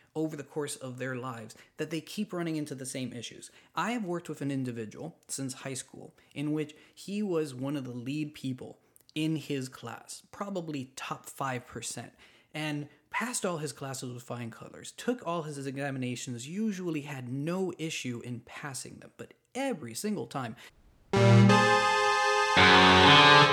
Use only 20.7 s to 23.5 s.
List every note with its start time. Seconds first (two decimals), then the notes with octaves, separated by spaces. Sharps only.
21.13 A#2 G3
21.49 G#4 C5 A5
22.58 F#2
23.07 D3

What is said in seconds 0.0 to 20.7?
over the course of their lives that they keep running into the same issues. I have worked with an individual since high school in which he was one of the lead people in his class, probably top 5%, and passed all his classes with flying colors, took all his examinations, usually had no issue in passing them, but every single time